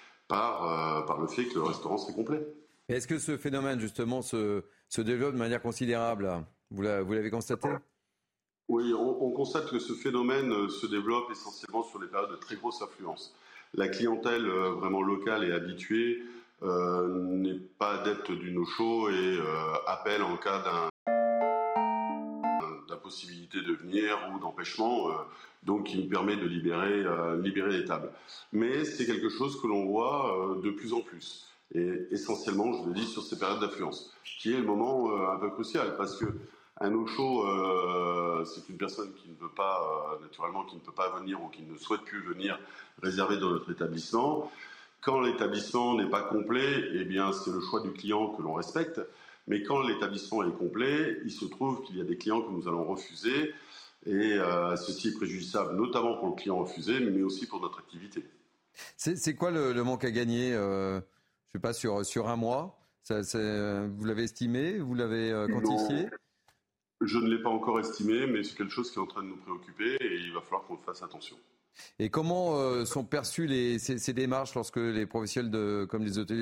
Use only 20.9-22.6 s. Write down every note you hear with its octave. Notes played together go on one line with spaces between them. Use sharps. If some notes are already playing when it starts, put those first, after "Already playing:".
A#3 D5 F5
A4 F5 A5
A3 G5 A#5
D4
A#3 F5 A5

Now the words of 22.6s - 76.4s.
d'impossibilité de venir ou d'empêchement, euh, donc qui nous permet de libérer, libérer les tables. Mais c'est quelque chose que l'on voit de plus en plus, et essentiellement, je le dis, sur ces périodes d'affluence, qui est le moment un peu crucial, parce que un no-show, c'est une personne qui ne veut pas, naturellement, qui ne peut pas venir ou qui ne souhaite plus venir réserver dans notre établissement. Quand l'établissement n'est pas complet, eh bien, c'est le choix du client que l'on respecte. Mais quand l'établissement est complet, il se trouve qu'il y a des clients que nous allons refuser. Et euh, ceci est préjudiciable notamment pour le client refusé, mais aussi pour notre activité. C'est quoi le, manque à gagner euh, Je ne sais pas, sur, sur un mois? Ça, Vous l'avez estimé? Vous l'avez euh, quantifié? Je ne l'ai pas encore estimé, mais c'est quelque chose qui est en train de nous préoccuper et il va falloir qu'on fasse attention. Et comment euh, sont perçues les, ces, démarches lorsque les professionnels de, comme les hôteliers